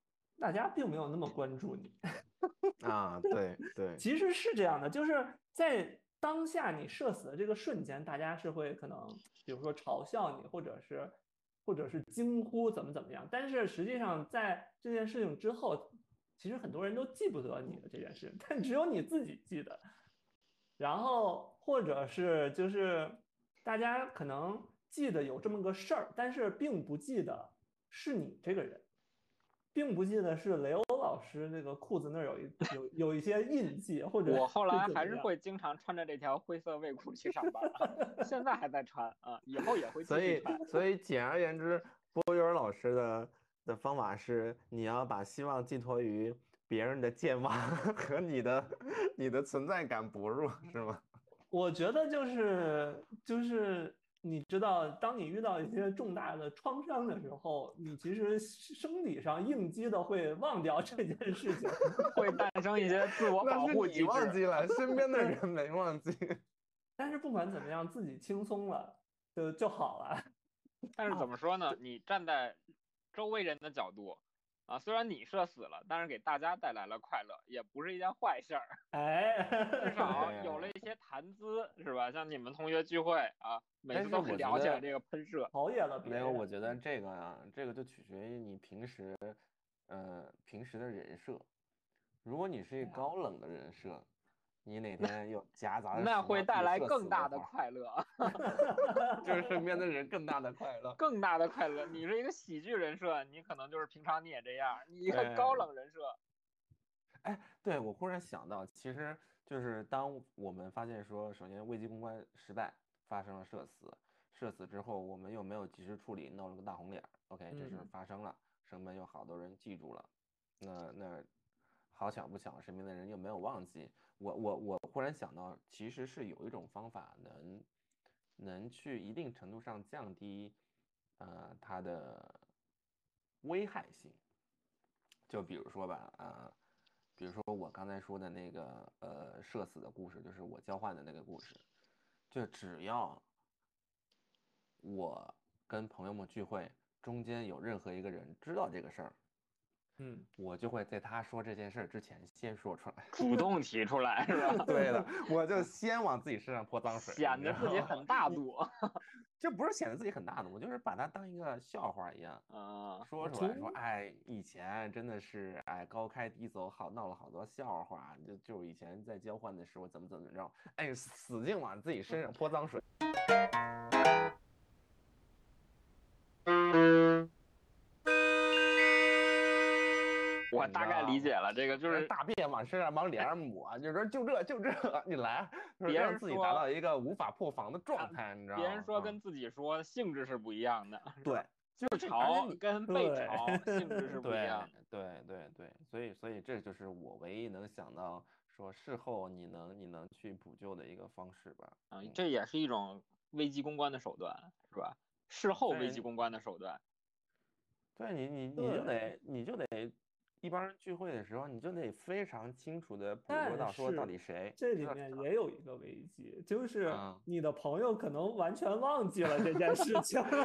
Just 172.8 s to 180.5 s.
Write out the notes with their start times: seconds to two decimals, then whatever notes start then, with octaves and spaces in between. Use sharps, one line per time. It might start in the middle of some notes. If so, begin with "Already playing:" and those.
173.01 D#4
173.14 C#5 F#5
173.28 G3 A#4 D#5 F5
173.53 A#2
173.92 G#2 C4 E4 G#4
174.04 G2 E3 G#4 B4 G5 A#5
176.47 F3
176.73 E3
178.07 D#4 B4 G6 D#7
178.53 G6 F7
178.77 B6 C#7